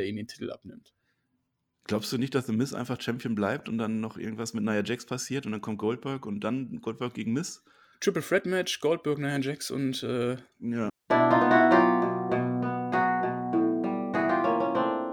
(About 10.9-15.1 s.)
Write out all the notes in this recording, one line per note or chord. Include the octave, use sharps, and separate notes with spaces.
B2 D4 E4
D#4 F4
B3
E4 F#4
F#3 F4 G4
B2
B2
B3
F#3 F#4 G#4
B2
A2
G3
E3 F#4 G#4
F4 G4
A#3 C#4
C#4
A2 C4 D4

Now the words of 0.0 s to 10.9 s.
der ihn den Titel abnimmt. Glaubst du nicht, dass The Miss einfach Champion bleibt und dann noch irgendwas mit Nia Jax passiert und dann kommt Goldberg und dann Goldberg gegen Miss? Triple Threat Match, Goldberg, Nia Jax und äh, ja.